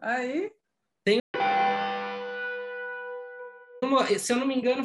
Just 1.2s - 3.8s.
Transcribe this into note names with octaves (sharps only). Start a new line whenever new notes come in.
B4 G5